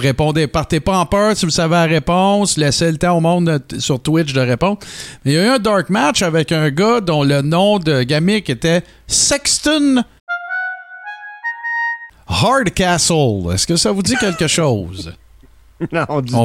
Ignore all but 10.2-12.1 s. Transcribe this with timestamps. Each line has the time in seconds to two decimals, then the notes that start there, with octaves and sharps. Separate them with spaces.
10.29 F5
10.49 F#5
11.06 G#5
11.44 A#5
11.63 A#5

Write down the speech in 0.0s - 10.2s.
Répondez, partez pas en peur si vous savez la réponse. Laissez le temps au monde euh, sur Twitch de répondre. Mais il y a eu un dark match avec un gars dont le nom de gamique était Sexton